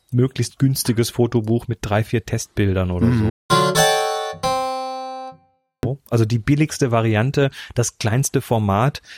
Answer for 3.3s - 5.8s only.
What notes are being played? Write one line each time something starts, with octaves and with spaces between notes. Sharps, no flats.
D3 F#3 F4
A4 C#5 D#5 F#5 G5 A5
C4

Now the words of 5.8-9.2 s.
so. Also die billigste Variante, das kleinste Format,